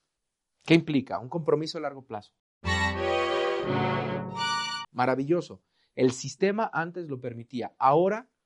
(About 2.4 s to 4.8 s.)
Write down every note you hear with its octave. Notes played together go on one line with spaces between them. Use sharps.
F2 G3 A5 B5 C#6 A#6
F4 G4 B4 C#5 D#5
A1 D2 C#3 F#3
A#5 D6 F#6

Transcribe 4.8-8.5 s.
Maravilloso. El sistema antes lo permitía, ahora